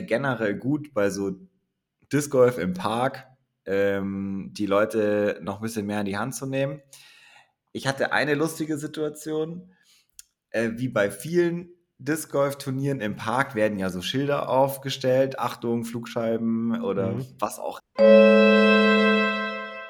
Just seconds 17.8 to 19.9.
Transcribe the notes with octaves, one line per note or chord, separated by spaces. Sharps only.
G#3 A4 C5 C#5 E5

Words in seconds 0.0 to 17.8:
generell gut bei so Disc Golf im Park, ähm, die Leute noch ein bisschen mehr in die Hand zu nehmen. Ich hatte eine lustige Situation, äh, wie bei vielen Disc Golf Turnieren im Park werden ja so Schilder aufgestellt, Achtung, Flugscheiben oder mhm. was auch